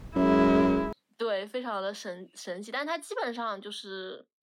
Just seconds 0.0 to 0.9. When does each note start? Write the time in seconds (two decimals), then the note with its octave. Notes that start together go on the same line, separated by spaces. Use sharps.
0.16 F#2 G#3 E4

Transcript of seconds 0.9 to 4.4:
对，非常的神神奇，但它基本上就是